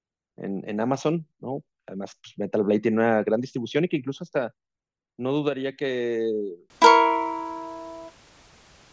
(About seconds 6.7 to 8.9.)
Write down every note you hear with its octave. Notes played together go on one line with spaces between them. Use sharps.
E4 A#4 C#6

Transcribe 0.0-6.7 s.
en, en Amazon, ¿no? Además, pues, Metal Blade tiene una gran distribución y que incluso hasta no dudaría que,